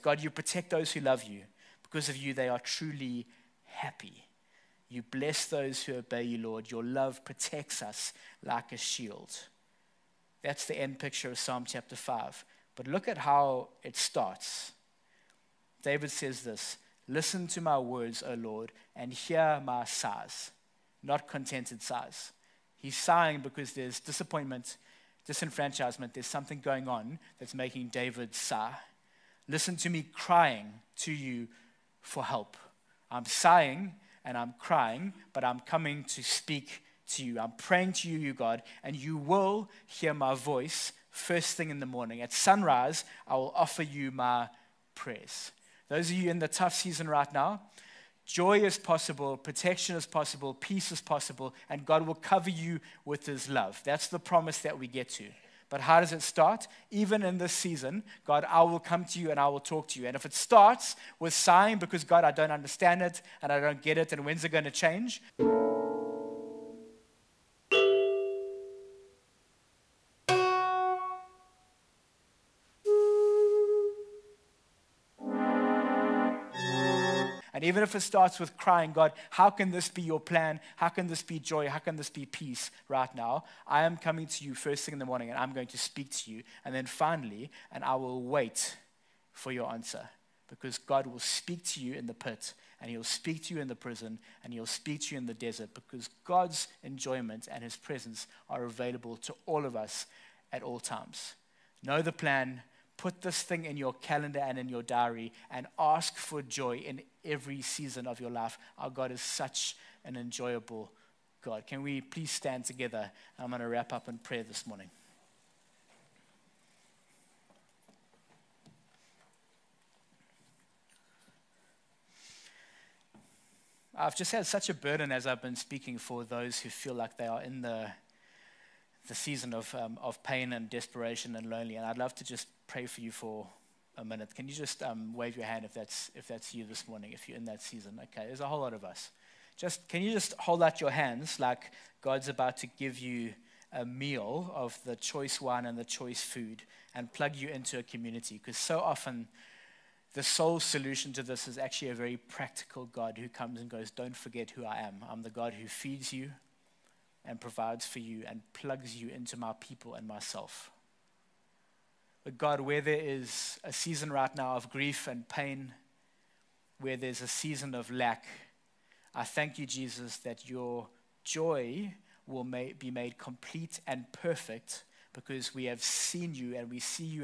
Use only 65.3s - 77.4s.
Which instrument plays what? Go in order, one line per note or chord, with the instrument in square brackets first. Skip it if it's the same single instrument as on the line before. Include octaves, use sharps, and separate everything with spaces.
[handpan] A#3 C#4 D4 E4 A4 A#4
[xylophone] G4 A4 B4 E5
[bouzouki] F#4
[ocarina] G#4
[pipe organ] G#3 B3 C4 D4
C3 F#3 A5 G#6 A#6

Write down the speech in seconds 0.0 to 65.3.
God, you protect those who love you. Because of you, they are truly happy. You bless those who obey you, Lord. Your love protects us like a shield. That's the end picture of Psalm chapter 5. But look at how it starts. David says this Listen to my words, O Lord, and hear my sighs, not contented sighs. He's sighing because there's disappointment, disenfranchisement. There's something going on that's making David sigh. Listen to me crying to you for help. I'm sighing and I'm crying, but I'm coming to speak to you. I'm praying to you, you God, and you will hear my voice first thing in the morning. At sunrise, I will offer you my prayers. Those of you in the tough season right now, Joy is possible, protection is possible, peace is possible, and God will cover you with His love. That's the promise that we get to. But how does it start? Even in this season, God, I will come to you and I will talk to you. And if it starts with sighing because, God, I don't understand it and I don't get it, and when's it going to change?